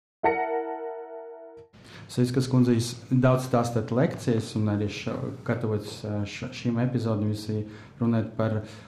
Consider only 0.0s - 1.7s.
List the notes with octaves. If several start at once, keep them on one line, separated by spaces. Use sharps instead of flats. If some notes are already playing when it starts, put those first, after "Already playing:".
E4 A#4 F#5 A5 A#6 C#7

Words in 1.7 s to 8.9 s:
Sēžas kundze, jūs daudz stāstāt lekcijas, un arī gatavoties šīm epizodēm, jūs runājat par